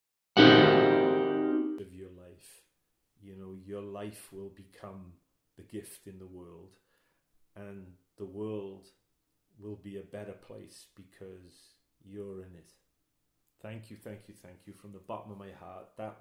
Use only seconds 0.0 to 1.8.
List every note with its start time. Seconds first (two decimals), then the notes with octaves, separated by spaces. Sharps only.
0.37 C4 D#4 F#4 G4 A#4 F#5